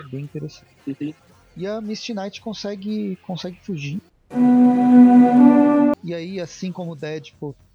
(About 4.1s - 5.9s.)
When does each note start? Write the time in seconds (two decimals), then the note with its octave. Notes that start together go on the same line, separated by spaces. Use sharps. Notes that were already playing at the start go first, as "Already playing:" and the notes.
4.33 B3
4.69 B3
5.41 D4